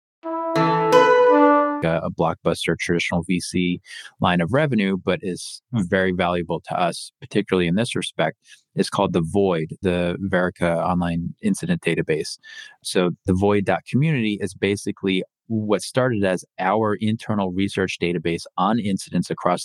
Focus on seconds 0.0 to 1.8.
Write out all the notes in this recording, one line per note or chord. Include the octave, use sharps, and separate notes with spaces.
E4
E3 A4
B4
D4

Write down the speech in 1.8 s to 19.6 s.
a, a, blockbuster traditional VC line of revenue, but is hmm. very valuable to us, particularly in this respect, is called the Void, the Verica online incident database. So the Void.community is basically what started as our internal research database on incidents across